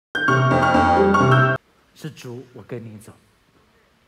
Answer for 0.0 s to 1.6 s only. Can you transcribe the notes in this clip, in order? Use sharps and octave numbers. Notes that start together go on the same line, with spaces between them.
G6
C3 C#6 F6
F2
C#6 F6
F2
G3
C#6 F6
C3
E6 G6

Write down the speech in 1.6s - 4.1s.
是主，我跟你走。